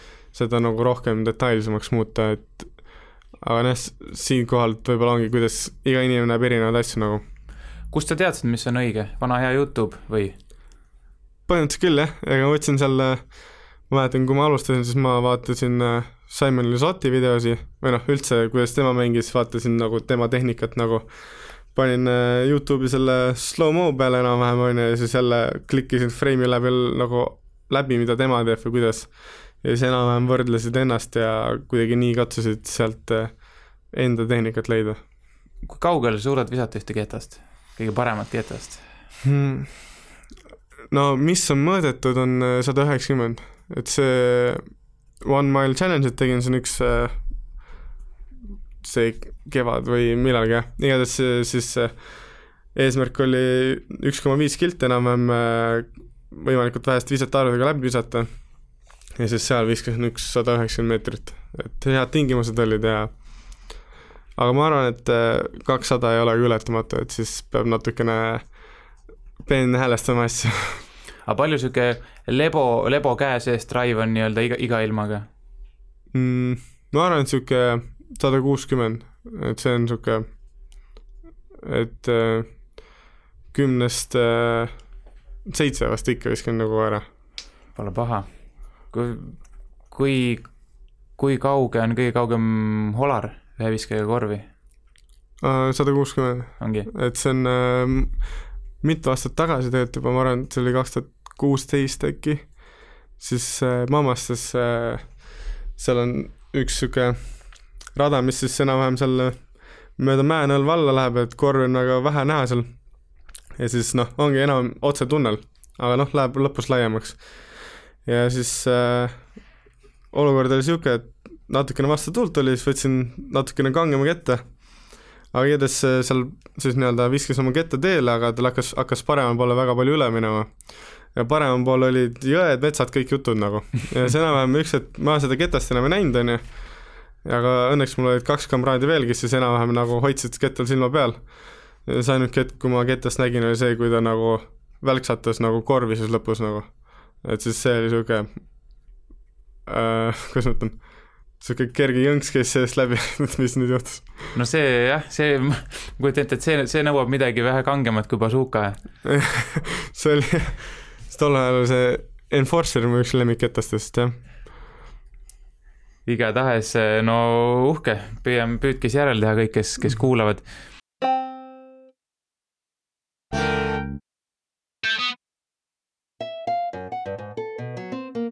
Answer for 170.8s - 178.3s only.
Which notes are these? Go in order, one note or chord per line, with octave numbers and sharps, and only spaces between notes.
C4 G5
C#2 D3 E3 A3 A#4 G5
A4 E5 G6
B3 D#6
E5
F5
F#2
F#5
G2
G#2
A4
B2
F#3
C4
A#3